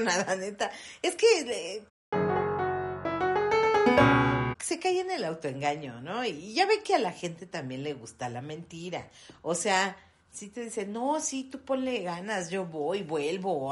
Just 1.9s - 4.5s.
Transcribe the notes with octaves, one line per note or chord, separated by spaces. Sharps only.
F#1 F#2 D#3 G#4
F#4
G#4
F#4
E4
F#4
G#4
A4
A4
G#4
B3
C#2 B2 C#4